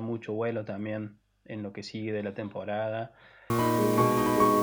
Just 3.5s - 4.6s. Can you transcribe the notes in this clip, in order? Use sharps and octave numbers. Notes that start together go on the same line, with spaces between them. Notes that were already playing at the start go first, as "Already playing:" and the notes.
Already playing: A#2 C#6
D#4 B5
G#3
B2 C#6
D#4
B5
G#3 C#6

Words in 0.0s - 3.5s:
mucho vuelo también en lo que sigue de la temporada.